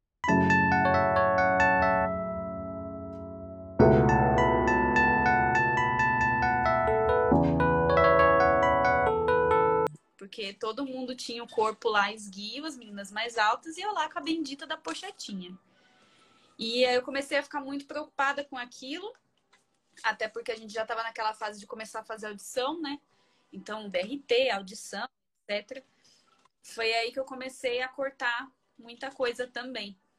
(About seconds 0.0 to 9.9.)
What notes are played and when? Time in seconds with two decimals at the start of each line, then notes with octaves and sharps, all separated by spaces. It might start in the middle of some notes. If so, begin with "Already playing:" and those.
0.24 B5
0.28 F#2 C#3 A3 E4 A5
0.50 A5
0.72 F#5
0.85 C#5
0.94 E5
1.16 C#5
1.38 F#5
1.60 A5
1.82 E5
3.79 C#2 B2 A3 E4 A4 F#5
4.09 A5
4.38 B5
4.68 A5
4.96 A5
5.26 F#5
5.55 A5
5.77 B5
5.99 A5
6.21 A5
6.42 F#5
6.66 E5
6.88 A4
7.09 B4
7.31 E2 C#3 E3
7.60 B4
7.90 C#5
7.97 E5
8.04 C#5
8.19 C#5
8.40 F#5
8.63 B5
8.85 F#5
9.06 A4
9.28 B4
9.51 A4